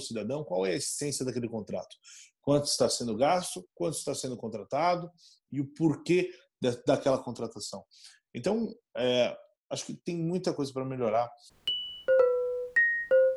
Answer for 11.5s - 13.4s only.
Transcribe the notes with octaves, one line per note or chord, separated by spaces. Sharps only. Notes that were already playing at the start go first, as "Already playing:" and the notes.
F#7
C5
B4
A#6
C5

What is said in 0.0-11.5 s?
cidadão qual é a essência daquele contrato. Quanto está sendo gasto, quanto está sendo contratado e o porquê daquela contratação. Então, é, acho que tem muita coisa para melhorar.